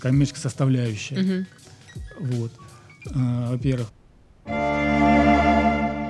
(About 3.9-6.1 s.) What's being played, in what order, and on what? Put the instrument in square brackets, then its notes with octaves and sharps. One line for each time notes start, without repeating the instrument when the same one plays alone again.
[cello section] D2 D4 F5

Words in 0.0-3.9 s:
коммерческая составляющая. Угу. Вот. Во-первых.